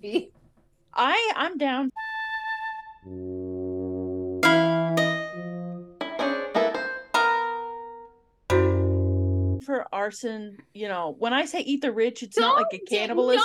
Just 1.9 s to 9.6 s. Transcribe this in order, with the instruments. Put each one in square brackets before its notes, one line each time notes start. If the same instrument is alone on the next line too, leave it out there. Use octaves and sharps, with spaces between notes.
[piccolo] A5
[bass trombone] F#2
[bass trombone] E3 [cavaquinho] E4 F5
[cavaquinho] D#5
[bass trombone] F3
[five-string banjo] E4
C#4 D4 E4 G#4 C5
A#3 B3 E4 A4 B4
C5
[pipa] B3 A#4
[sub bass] F#2 [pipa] G3 [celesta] E4 F#4 C5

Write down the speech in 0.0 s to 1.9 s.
be? I I'm down